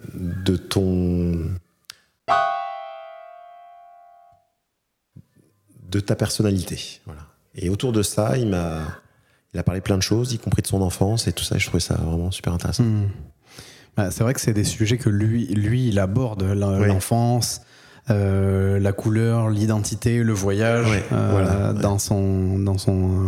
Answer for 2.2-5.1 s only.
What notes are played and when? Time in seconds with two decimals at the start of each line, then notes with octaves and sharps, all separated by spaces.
2.28 E5 F5 G5 C#6 D#6 F#6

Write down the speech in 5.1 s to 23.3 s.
de ta personnalité. Voilà. Et autour de ça, il m'a il a parlé plein de choses, y compris de son enfance et tout ça. Et je trouvais ça vraiment super intéressant. Hmm. Bah, c'est vrai que c'est des sujets que lui, lui il aborde, l'en- Ouais. Euh, la couleur, l'identité, le voyage, Ouais, euh, voilà, ouais. dans son, dans son.